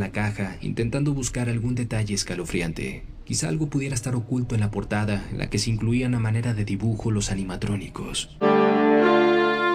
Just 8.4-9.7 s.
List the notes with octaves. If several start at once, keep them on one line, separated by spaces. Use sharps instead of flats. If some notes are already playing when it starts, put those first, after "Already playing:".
Already playing: D3 G3 A3 D4 G4
F4